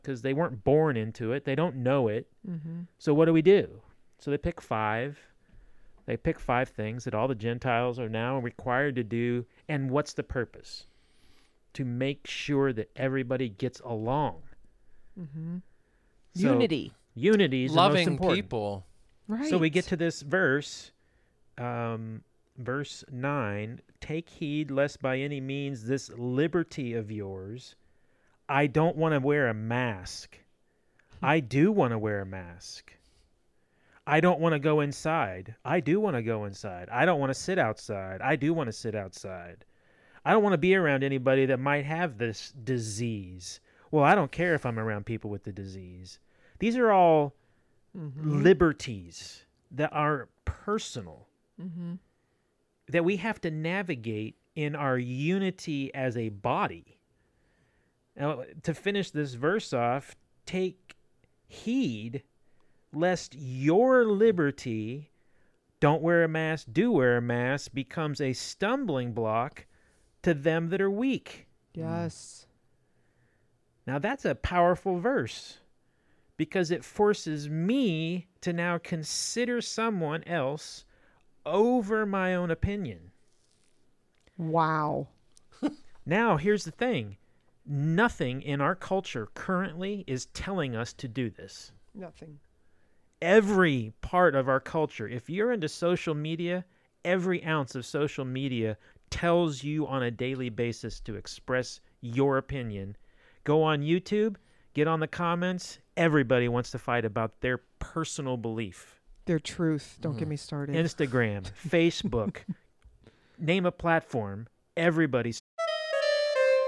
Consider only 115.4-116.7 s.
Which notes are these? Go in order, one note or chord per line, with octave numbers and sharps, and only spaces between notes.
E5
D#5
C#5
D5
C5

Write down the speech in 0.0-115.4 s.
because they weren't born into it. They don't know it. Mm-hmm. So what do we do? So they pick five. They pick five things that all the Gentiles are now required to do. And what's the purpose? To make sure that everybody gets along. Mm-hmm. So Unity. Unity is the most Loving important. people. Right. So we get to this verse, um, verse 9 Take heed lest by any means this liberty of yours, I don't want to wear a mask. I do want to wear a mask. I don't want to go inside. I do want to go inside. I don't want to sit outside. I do want to sit outside. I don't want to be around anybody that might have this disease. Well, I don't care if I'm around people with the disease. These are all mm-hmm. liberties that are personal mm-hmm. that we have to navigate in our unity as a body. Now, to finish this verse off, take heed lest your liberty, don't wear a mask, do wear a mask, becomes a stumbling block to them that are weak. Yes. Now that's a powerful verse because it forces me to now consider someone else over my own opinion. Wow. Now, here's the thing nothing in our culture currently is telling us to do this. Nothing. Every part of our culture, if you're into social media, every ounce of social media tells you on a daily basis to express your opinion. Go on YouTube, get on the comments. Everybody wants to fight about their personal belief. Their truth. Don't get me started. Instagram, Facebook, name a platform. Everybody's